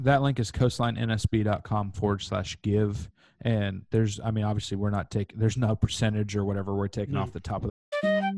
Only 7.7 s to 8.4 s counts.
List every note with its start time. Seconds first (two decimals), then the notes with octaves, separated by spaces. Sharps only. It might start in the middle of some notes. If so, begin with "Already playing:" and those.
7.92 D5
8.02 G3 D#5
8.21 G5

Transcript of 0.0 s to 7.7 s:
that link is coastlinensb.com forward slash give. And there's i mean obviously we're not taking there's no percentage or whatever we're taking off the top of